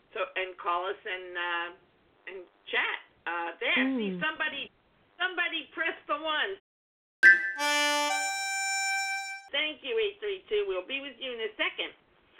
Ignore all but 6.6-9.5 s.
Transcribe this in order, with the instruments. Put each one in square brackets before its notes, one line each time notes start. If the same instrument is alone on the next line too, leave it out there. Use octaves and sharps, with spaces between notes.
[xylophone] G6 A6 B6
[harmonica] D4
G5